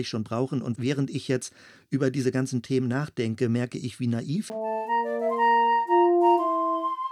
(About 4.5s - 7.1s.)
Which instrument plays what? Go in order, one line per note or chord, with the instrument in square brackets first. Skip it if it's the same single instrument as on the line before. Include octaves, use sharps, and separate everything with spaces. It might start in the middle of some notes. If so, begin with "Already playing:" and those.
Already playing: [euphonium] A3
[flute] A5
[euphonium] A#3 [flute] A#5
[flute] D5
E5
C6
A#5
[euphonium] F4 [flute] A#5
[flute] A#5
[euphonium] E4 [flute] C6